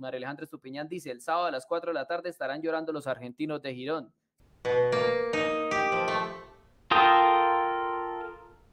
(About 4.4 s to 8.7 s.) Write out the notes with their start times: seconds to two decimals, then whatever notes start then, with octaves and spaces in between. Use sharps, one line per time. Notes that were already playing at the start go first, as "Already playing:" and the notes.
4.65 B2
4.92 A#3
5.33 D#4
5.71 G4
5.92 F3
6.08 A3
6.91 F4 A4 A#4 G5 D#6